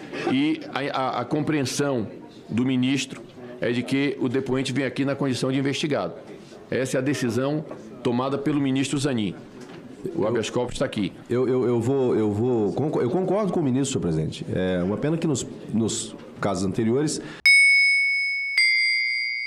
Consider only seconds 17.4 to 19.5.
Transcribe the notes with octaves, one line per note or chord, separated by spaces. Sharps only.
C#7
C7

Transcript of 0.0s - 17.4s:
e a, a- a compreensão do ministro é de que o depoente vem aqui na condição de investigado. Essa é a decisão tomada pelo ministro Zanin. O habeas corpus está aqui. Eu, eu, eu vou, eu vou, eu concordo com o ministro, senhor presidente. É uma pena que nos, nos casos anteriores